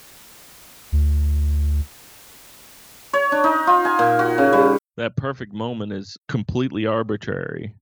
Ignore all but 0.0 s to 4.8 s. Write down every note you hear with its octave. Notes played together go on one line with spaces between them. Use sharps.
D2
C#5
D4
D#4
F4
G#5
A#2
F#4
C#3
G3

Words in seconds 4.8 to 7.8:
that perfect moment is completely arbitrary.